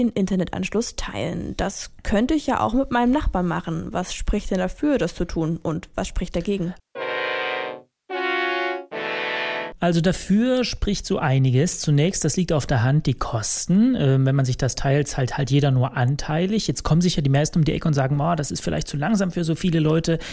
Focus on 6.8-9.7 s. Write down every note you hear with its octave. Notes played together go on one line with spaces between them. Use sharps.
G#2 B2 D3 B3 A#4 C5
C#4 F4 F#4
G#2 B2 D3 E3 A3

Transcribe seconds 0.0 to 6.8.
den Internetanschluss teilen. Das könnte ich ja auch mit meinem Nachbarn machen. Was spricht denn dafür, das zu tun und was spricht dagegen?